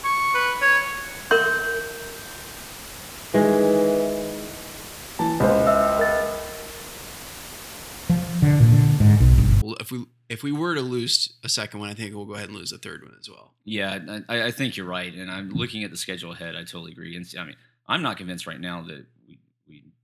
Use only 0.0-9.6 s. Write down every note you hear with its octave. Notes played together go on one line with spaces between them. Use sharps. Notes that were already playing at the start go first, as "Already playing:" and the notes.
C#6
B4
C#5
A#4 E5 C6 G6
D#3 E3 G#3
E3 A5
C#2 C5
E5 E6
A#4 A6
F3
D3
A#2
D3
G#2
B1
G1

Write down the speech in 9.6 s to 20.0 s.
If we if we were to lose a second one, I think we'll go ahead and lose a third one as well. Yeah, I, I think you're right, and I'm looking at the schedule ahead. I totally agree. NC, I mean, I'm not convinced right now that we we